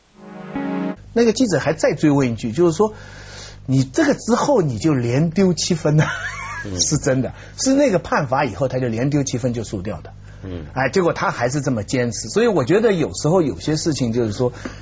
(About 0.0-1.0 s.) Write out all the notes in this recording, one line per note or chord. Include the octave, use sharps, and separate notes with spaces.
D#3 F#3 G#3
C#4